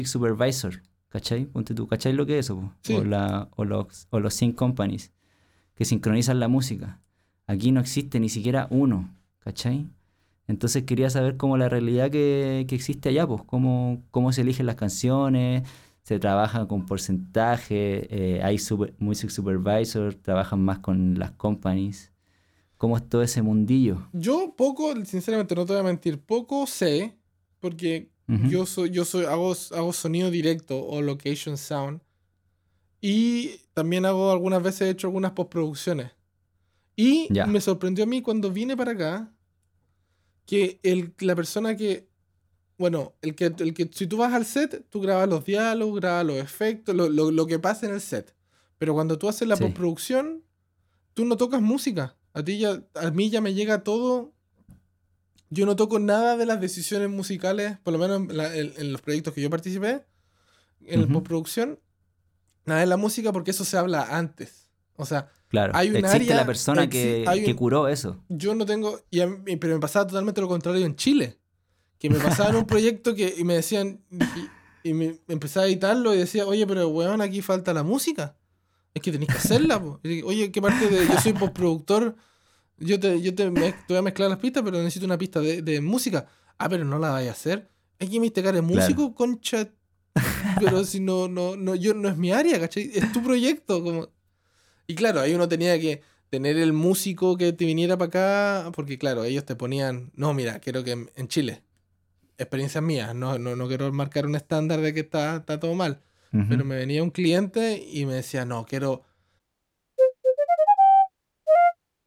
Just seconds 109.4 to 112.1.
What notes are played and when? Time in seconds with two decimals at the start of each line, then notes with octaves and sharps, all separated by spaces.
109.98 C5
110.24 C5
110.37 D5
110.48 F5
110.58 D#5
110.67 G#5
110.77 G5
111.47 D#5
111.55 F5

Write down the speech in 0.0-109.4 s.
supervisor, ¿Cachai? Ponte tú, ¿cachai lo que es eso? Sí. O, la, o, los, o los sync companies que sincronizan la música. Aquí no existe ni siquiera uno, ¿cachai? Entonces quería saber cómo la realidad que, que existe allá, pues, cómo, cómo se eligen las canciones, se trabaja con porcentaje, eh, hay super- music supervisor, trabajan más con las companies. ¿Cómo es todo ese mundillo? Yo poco, sinceramente, no te voy a mentir, poco sé, porque yo soy, yo soy, hago, hago sonido directo o location sound. Y también hago algunas veces, he hecho algunas postproducciones. Y me sorprendió a mí cuando vine para acá que el, la persona que, bueno, el que, el que si tú vas al set, tú grabas los diálogos, grabas los efectos, lo, lo- lo que pasa en el set. Pero cuando tú haces la Sí. postproducción, tú no tocas música. A ti ya, a mí ya me llega todo. Yo no toco nada de las decisiones musicales, por lo menos en, la- en- en los proyectos que yo participé, en la postproducción, nada de la música porque eso se habla antes. O sea, Claro, Hay un existe área- la persona que, un- que curó eso. yo no tengo, y a mí- pero me pasaba totalmente lo contrario en Chile. Que me pasaban un proyecto que, y me decían, y, y me empezaba a editarlo y decía, oye, pero weón, aquí falta la música. Es que tenéis que hacerla, po. Oye, ¿qué parte de.? Yo soy postproductor. Yo te, yo te, voy a mezclar las pistas, pero necesito una pista de, de música. Ah, pero no la vaya a hacer. Es que me eres músico, concha. Pero si no, no, no, yo no es mi área, ¿cachai? Es tu proyecto. Como... Y claro, ahí uno tenía que tener el músico que te viniera para acá, porque claro, ellos te ponían, no, mira, quiero que en- en Chile, experiencias mías, no, no, no quiero marcar un estándar de que está, está todo mal. Pero me venía un cliente y me decía, no, quiero